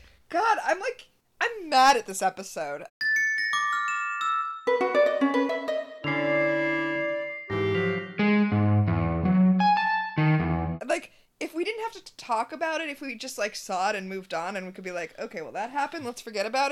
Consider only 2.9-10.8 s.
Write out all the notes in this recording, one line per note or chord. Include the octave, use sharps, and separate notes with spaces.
A6
C#7
A#6
D6
F6
E7
E6
B4
F#4
D5
D#5
C#4
B4
E5
D#5
D3 C#4 E4 D5 C7 F7
G#2 E3 G4 A#6
F3 F#3 B6 F7
G#3
G#2
E2
F#3
G#5
A5
D#3
E2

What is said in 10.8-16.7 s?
Like, if we didn't have to talk about it, if we just like saw it and moved on, and we could be like, okay, well that happened, let's forget about